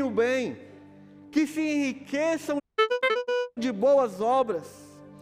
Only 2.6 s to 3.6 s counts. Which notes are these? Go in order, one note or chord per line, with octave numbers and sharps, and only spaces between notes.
A4
B4
C5
A4
B4
B4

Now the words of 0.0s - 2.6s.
o bem, que se enriqueçam